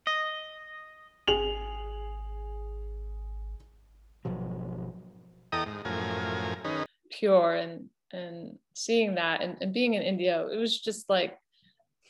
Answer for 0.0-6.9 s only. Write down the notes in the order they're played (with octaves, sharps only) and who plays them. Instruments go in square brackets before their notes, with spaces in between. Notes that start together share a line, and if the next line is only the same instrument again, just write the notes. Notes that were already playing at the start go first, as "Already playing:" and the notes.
[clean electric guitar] D#5
[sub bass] G#1 [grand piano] G#4 F7 F#7
[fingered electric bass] G#1 B2 F3 F#3
[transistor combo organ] E2 A4 D#5 G5 A#5 D#6
G#2
F#2 A2 F3 A#4 G#5
D#3 C#4 D#4 G#4 B4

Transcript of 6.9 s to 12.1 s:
pure and and seeing that and, and being in india it was just like